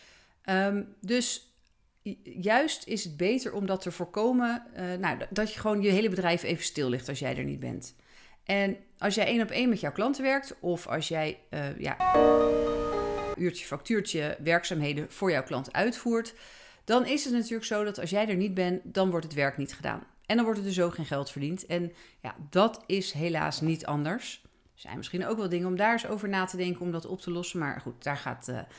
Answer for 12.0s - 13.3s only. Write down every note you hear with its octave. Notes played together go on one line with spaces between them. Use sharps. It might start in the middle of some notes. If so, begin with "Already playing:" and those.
Already playing: F#4
A#3 D4 D#5
D#5
D#5
G#4
G#4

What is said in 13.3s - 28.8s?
uurtje, factuurtje werkzaamheden voor jouw klant uitvoert, dan is het natuurlijk zo dat als jij er niet bent, dan wordt het werk niet gedaan. En dan wordt er dus ook geen geld verdiend. En ja, dat is helaas niet anders. Er zijn misschien ook wel dingen om daar eens over na te denken om dat op te lossen. Maar goed, daar gaat uh,